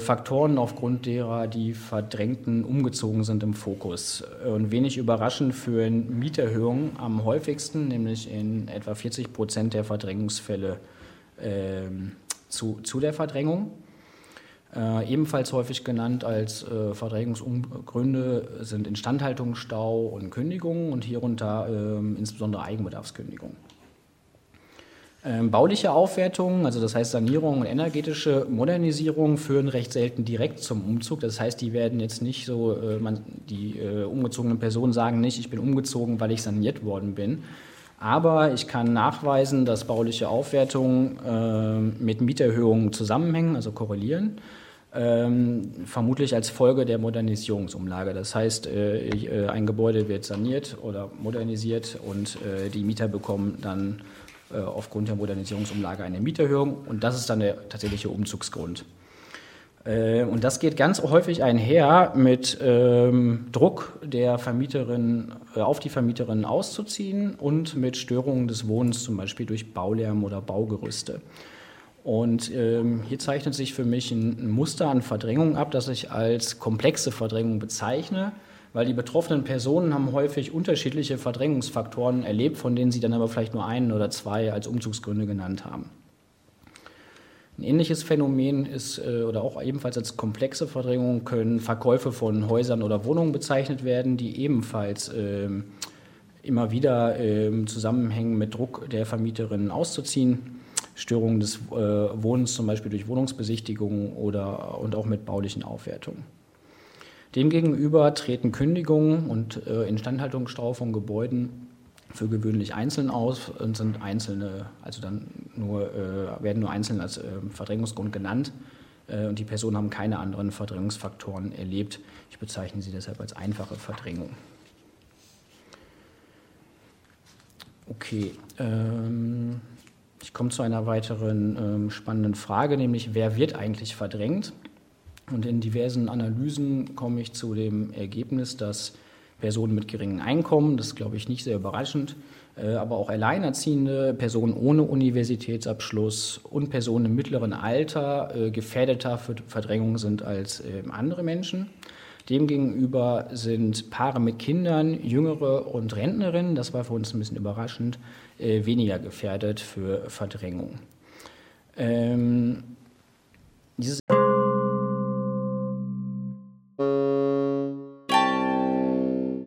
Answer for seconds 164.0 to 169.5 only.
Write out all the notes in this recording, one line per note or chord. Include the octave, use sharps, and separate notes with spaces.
C2 G#3 C5 C6 D6
C#3
C2 C#4 G5 A5